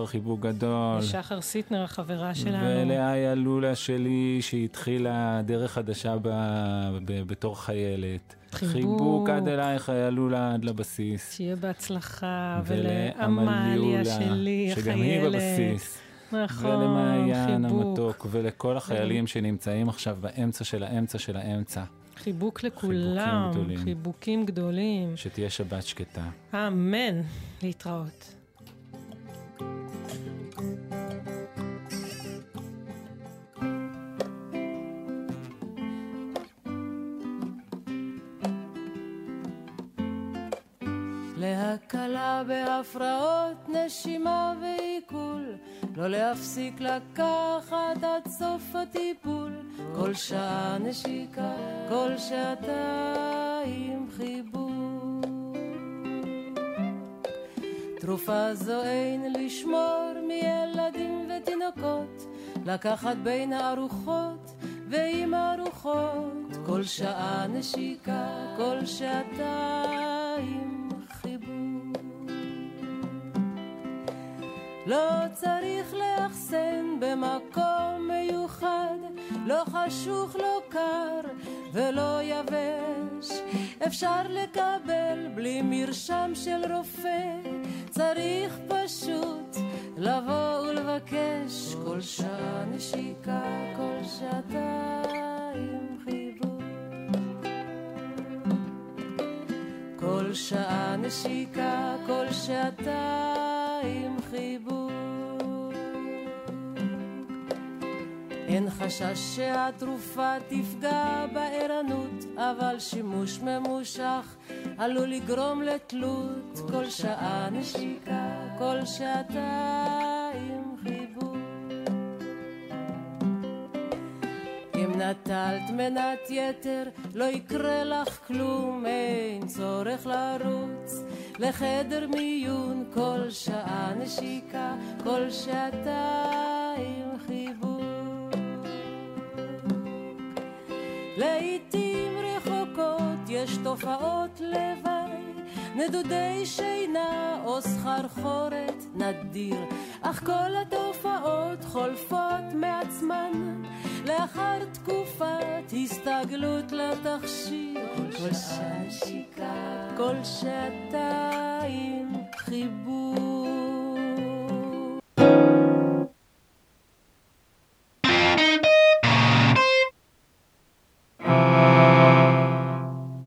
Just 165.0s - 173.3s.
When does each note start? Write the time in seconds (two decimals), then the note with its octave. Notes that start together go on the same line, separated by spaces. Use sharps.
165.17 D#3 F3 B3 C#4 D#4
168.04 C4 F4
168.38 D#4
168.64 D#5
169.04 A#2 C#3
169.56 C5
171.23 C3 E3 F3